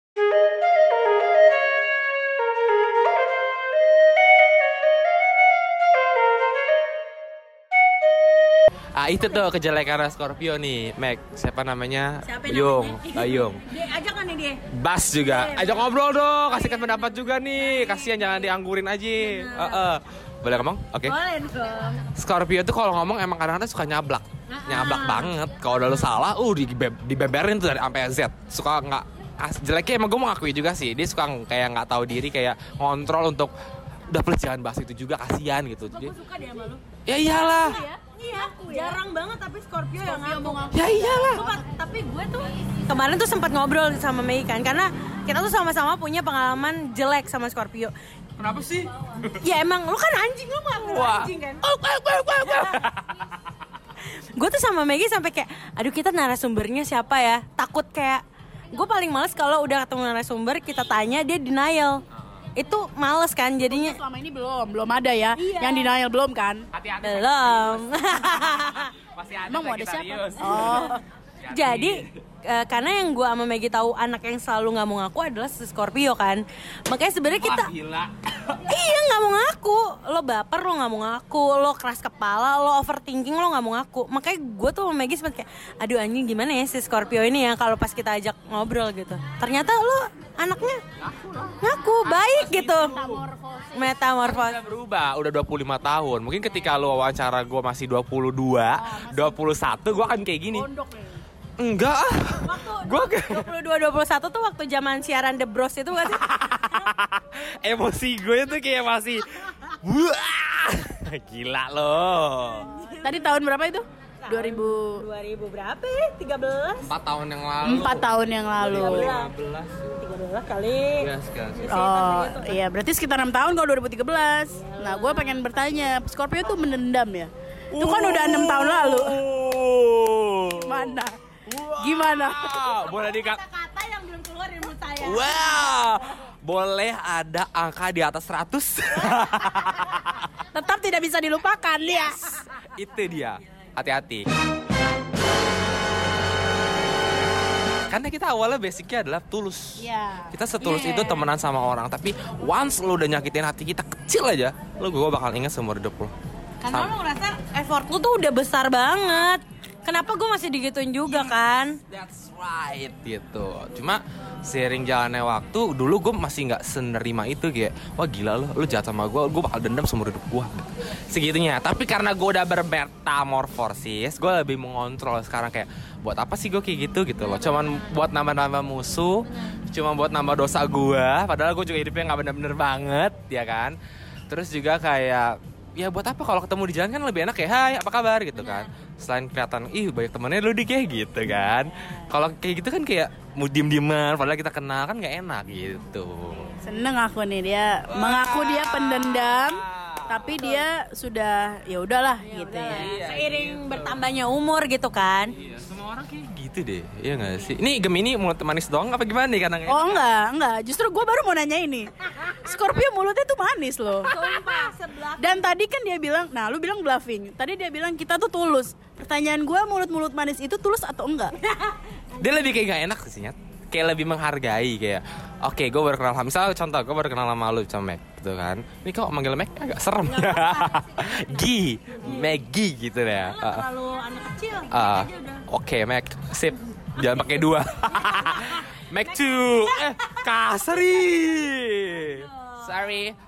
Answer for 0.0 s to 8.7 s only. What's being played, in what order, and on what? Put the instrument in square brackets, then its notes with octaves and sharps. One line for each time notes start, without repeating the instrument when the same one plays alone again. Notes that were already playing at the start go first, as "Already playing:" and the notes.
[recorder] G#4
D#5
F5
D#5
A#4
G#4
F5
D#5
C#5
A#4
A#4
G#4
A#4
A#4
F5
C5
C5
D#5
F#5
D#5
C#5
D#5
F5
F#5
F#5
F5
F5
C5
A#4
C5
C#5
D#5
F#5
D#5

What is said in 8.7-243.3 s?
Ah itu tuh kejelekan Scorpio nih, Mac. Siapa namanya? Siapa Yung, namanya? Ah, Yung. Dia ajak kan nih dia. Bas juga. Ajak ngobrol dong, kasihkan pendapat juga nih. Kasihan jangan dianggurin aja. Heeh. Boleh ngomong? Oke. Boleh dong. Scorpio tuh kalau ngomong emang kadang-kadang suka nyablak. Nyablak banget. Kalau udah lu salah, uh dibe- dibeberin tuh dari sampai Z. Suka nggak jeleknya emang gue mau ngakui juga sih. Dia suka kayak nggak tahu diri kayak ngontrol untuk udah please jangan bahas itu juga kasihan gitu. Jadi, Gue suka dia sama lu. ya iyalah. Iya, jarang banget tapi Scorpio, yang ngaku. Ya iyalah. Sumpah, tapi gue tuh kemarin tuh sempat ngobrol sama Mei kan karena kita tuh sama-sama punya pengalaman jelek sama Scorpio. Kenapa sih? Ya emang lu kan anjing lu Wah. anjing kan. Oh, wah, wah, wah. gue tuh sama Maggie sampai kayak aduh kita narasumbernya siapa ya? Takut kayak gue paling males kalau udah ketemu narasumber kita tanya dia denial. Itu males kan jadinya. Selama ini belum, belum ada ya. Iya. Yang denial belum kan? Hati-hati. Belum. Masih ada Emang mau ada siapa? Oh. Jadi eh, karena yang gue sama Maggie tahu anak yang selalu nggak mau ngaku adalah si Scorpio kan. Makanya sebenarnya kita gila. iya nggak mau ngaku. Lo baper lo nggak mau ngaku. Lo keras kepala. Lo overthinking lo nggak mau ngaku. Makanya gue tuh sama Maggie sempat kayak, aduh anjing gimana ya si Scorpio ini ya kalau pas kita ajak ngobrol gitu. Ternyata lo anaknya ngaku baik gitu. Metamorfos. Udah berubah, udah 25 tahun. Mungkin ketika lu wawancara gue masih 22, 21, gue akan kayak gini. Enggak ah. Gue kayak 22 21 tuh waktu zaman siaran The Bros itu gak sih? emosi gue tuh kayak masih Wah, gila loh. Tadi tahun berapa itu? 2000 2000 berapa ya? 13? 4 tahun yang lalu. 4 tahun yang lalu. 13 kali. Gas, gas. Oh, iya berarti sekitar 6 tahun kalau 2013. Nah, gue pengen bertanya, Scorpio tuh menendam ya? Itu kan udah 6 tahun lalu. Mana? Gimana? Boleh dikat. Kata yang belum keluar dari mulut saya. Wow, boleh ada angka di atas 100. Tetap tidak bisa dilupakan ya. Itu dia. Hati-hati. Karena kita awalnya basicnya adalah tulus. Iya. Kita setulus itu temenan sama orang, tapi once lu udah nyakitin hati kita kecil aja, lu gue bakal inget seumur hidup lu. Karena lo ngerasa effort lu tuh udah besar banget. Kenapa gue masih digituin juga kan? That's right gitu. Cuma seiring jalannya waktu, dulu gue masih nggak senerima itu kayak, wah gila lo, lu jahat sama gue, gue bakal dendam seumur hidup gue. Gitu. Segitunya. Tapi karena gue udah bermetamorfosis, gue lebih mengontrol sekarang kayak, buat apa sih gue kayak gitu gitu loh. Cuman buat nambah-nambah musuh, cuma buat nambah dosa gue. Padahal gue juga hidupnya nggak bener-bener banget, ya kan. Terus juga kayak ya buat apa? Kalau ketemu di jalan kan lebih enak ya hai apa kabar? gitu kan. Selain kelihatan ih banyak temennya lu di kayak gitu kan. Kalau kayak gitu kan kayak mau diem dieman padahal kita kenal kan nggak enak gitu. Seneng aku nih dia mengaku dia pendendam, tapi dia sudah ya udahlah gitu ya. Seiring bertambahnya umur gitu kan. iya semua orang kayak gitu deh iya nggak sih ini Gemini mulut manis doang apa gimana nih kadang Oh enggak, enggak. Justru gue baru mau nanya ini. Scorpio mulutnya tuh manis loh. Sumpah sebelah Dan tadi kan dia bilang, nah lu bilang bluffing. Tadi dia bilang kita tuh tulus. Pertanyaan gue mulut-mulut manis itu tulus atau enggak? dia lebih kayak gak enak sih Nyat. Kayak lebih menghargai kayak oke gue baru kenal misal contoh gue baru kenal sama lu sama Mac gitu kan. Ini kok manggil Mac agak serem. Gi Maggie gitu ya Uh, terlalu anak kecil. uh, oke Mac sip. Jangan pakai dua. Mac two. Eh kasari sorry.